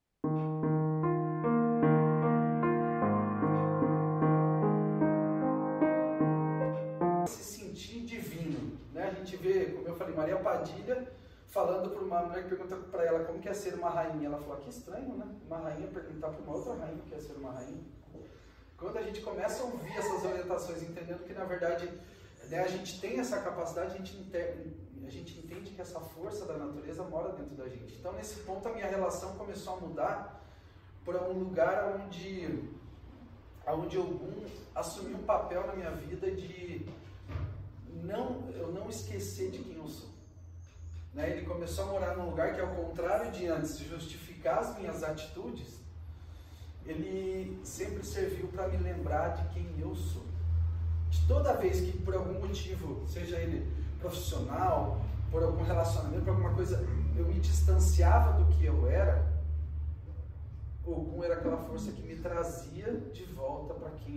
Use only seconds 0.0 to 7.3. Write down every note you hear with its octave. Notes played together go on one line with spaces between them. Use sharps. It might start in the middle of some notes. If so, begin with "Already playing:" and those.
D#3
D#3
F4
A#3
D#3
A#3
F4
G#2
D#3
D#3
D#3
G#3
D#4
C4
D#4
D#3
C5
F3